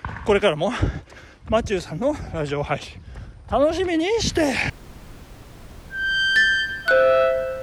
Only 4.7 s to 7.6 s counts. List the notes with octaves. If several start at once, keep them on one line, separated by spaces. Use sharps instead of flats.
G6
A6
C5 E5 F#6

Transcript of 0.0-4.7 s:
これからもマチューさんのラジオ配信、楽しみにして